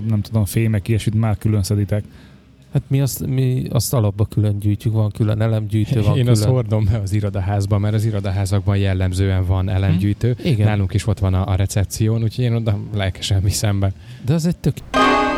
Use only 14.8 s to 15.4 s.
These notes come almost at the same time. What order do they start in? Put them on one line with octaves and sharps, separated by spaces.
C4 D#5 G#4 F#4 D4